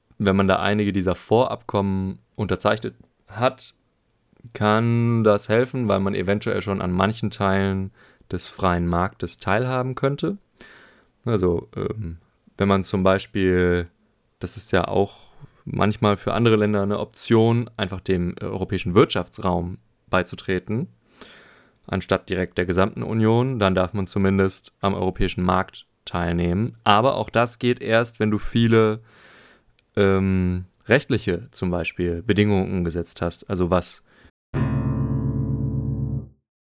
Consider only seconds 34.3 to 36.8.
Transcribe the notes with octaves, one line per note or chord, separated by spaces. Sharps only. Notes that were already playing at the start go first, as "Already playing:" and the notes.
C#2 A2 C3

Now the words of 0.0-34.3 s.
wenn man da einige dieser Vorabkommen unterzeichnet hat, kann das helfen, weil man eventuell schon an manchen Teilen des freien Marktes teilhaben könnte. Also ähm, wenn man zum Beispiel, das ist ja auch manchmal für andere Länder eine Option, einfach dem europäischen Wirtschaftsraum beizutreten, anstatt direkt der gesamten Union, dann darf man zumindest am europäischen Markt teilnehmen. Aber auch das geht erst, wenn du viele ähm, rechtliche zum Beispiel Bedingungen umgesetzt hast, also was